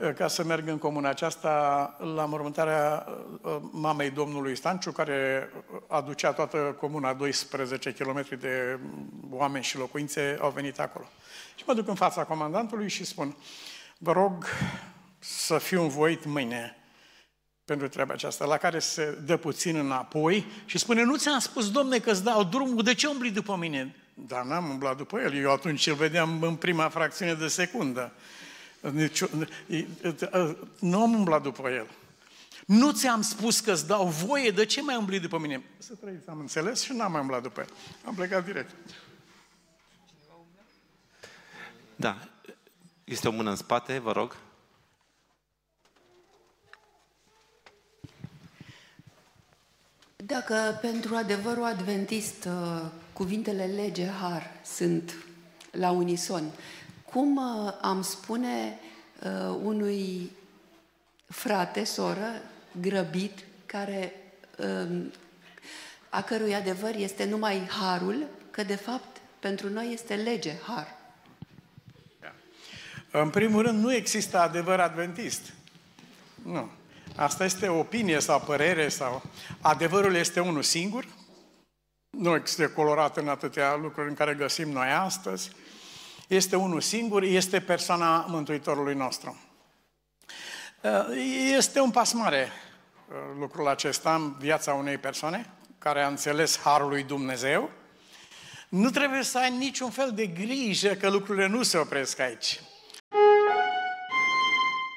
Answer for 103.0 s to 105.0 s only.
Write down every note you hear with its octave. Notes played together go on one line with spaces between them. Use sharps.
G#4
F#5
C6